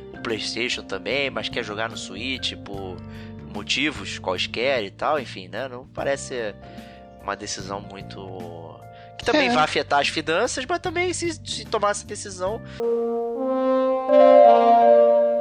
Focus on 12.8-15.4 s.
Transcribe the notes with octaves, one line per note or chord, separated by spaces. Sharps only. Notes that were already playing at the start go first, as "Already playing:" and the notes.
Already playing: A#3 A#4
C4
C4 D5
F5
D5
A#3 F5
A#3 D5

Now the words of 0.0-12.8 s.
o PlayStation também, mas quer jogar no Switch por motivos quaisquer e tal. Enfim, né? Não parece uma decisão muito que também é. vai afetar as finanças, mas também se, se tomar essa decisão,